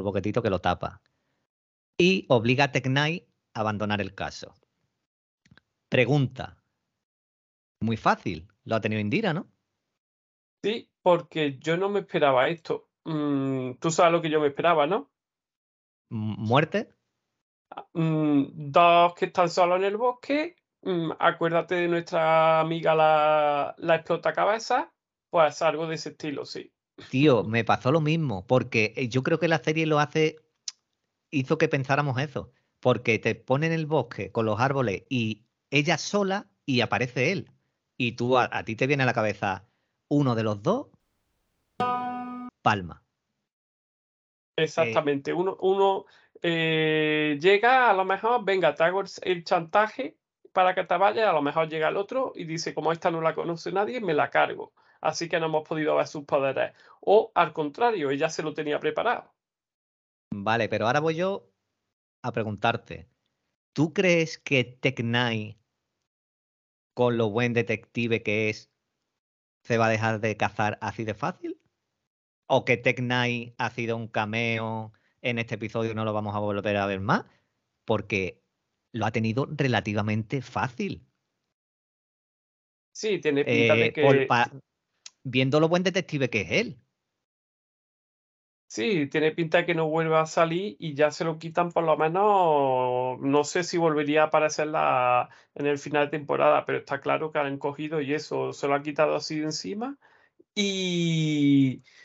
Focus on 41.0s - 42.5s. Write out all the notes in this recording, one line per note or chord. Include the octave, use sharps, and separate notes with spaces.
B3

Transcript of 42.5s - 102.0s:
palma. Exactamente. Uno, uno eh, llega, a lo mejor, venga, te hago el, el chantaje para que te vayas, a lo mejor llega el otro y dice, como esta no la conoce nadie, me la cargo. Así que no hemos podido ver sus poderes. O al contrario, ella se lo tenía preparado. Vale, pero ahora voy yo a preguntarte, ¿tú crees que Tech Knight, con lo buen detective que es, se va a dejar de cazar así de fácil? ¿O que Tech Knight ha sido un cameo en este episodio y no lo vamos a volver a ver más? Porque lo ha tenido relativamente fácil. Sí, tiene pinta de Eh, que. por pa- viendo lo buen detective que es él. Sí, tiene pinta de que no vuelva a salir y ya se lo quitan por lo menos, no sé si volvería a aparecer la, en el final de temporada, pero está claro que han cogido y eso, se lo ha quitado así de encima. Y,